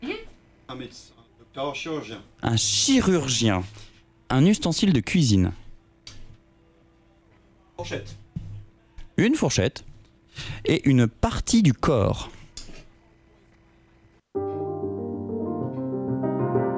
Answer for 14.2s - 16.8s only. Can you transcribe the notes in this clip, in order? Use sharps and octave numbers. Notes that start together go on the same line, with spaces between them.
G2 G3 G4
D#3
G4
D#3 F4
G2 G3 G4
A#3 A#4
G2
A3 A#3 A4
D#4
D#3 F4
C3
C4
G3
C3
G3 D#4
C3 F4
F4
C3 G3 G4